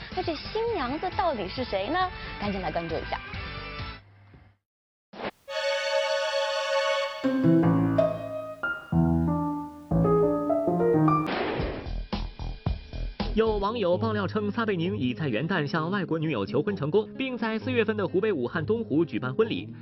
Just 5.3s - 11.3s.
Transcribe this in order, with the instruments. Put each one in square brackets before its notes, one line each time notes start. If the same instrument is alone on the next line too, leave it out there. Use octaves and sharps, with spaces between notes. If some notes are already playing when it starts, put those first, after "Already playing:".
[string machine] C#5 D#5 A5 C#6 F#6
[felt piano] C4
E3
A1
D#5
[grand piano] F6
E2
D4
A1
G#4
D4
E5
F3
A#4
D#3
D6